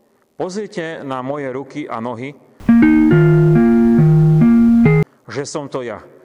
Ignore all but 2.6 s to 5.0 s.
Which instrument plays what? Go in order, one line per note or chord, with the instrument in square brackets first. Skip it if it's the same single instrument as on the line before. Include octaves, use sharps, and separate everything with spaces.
[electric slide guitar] A#3
D#4
D#3 F4
A#3
D#3
A#3
D#3 G#4